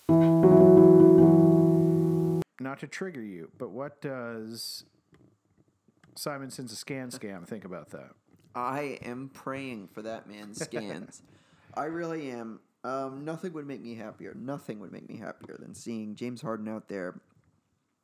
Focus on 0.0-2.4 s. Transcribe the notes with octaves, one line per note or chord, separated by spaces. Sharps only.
E3
F#3
E3
F#3
E3
E3
E3
F#3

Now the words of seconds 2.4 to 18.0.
not to trigger you, but what does Simon sends a scan scam think about that? I am praying for that man's scans. I really am. Um, nothing would make me happier. Nothing would make me happier than seeing James Harden out there